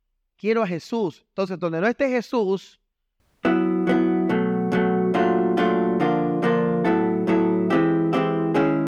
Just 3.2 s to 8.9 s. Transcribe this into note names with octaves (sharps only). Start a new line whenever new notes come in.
F#3 B3 E4
F#3 B3 E4
B2 F#3 A3
B2 F#3 A3
A#2 F#3 A3 D4 F4
A#2 F#3 A3 D4 F4
D3 F3 A#3 D4 F4
D3 F3 A#3 D4 F4
A2 F#3 B3 E4 A4
A2 F#3 B3 E4 A4
E3 G#3 C4 E4 G4
E3 G#3 C4 E4 G4
D#3 G#3 C#4 E4 G#4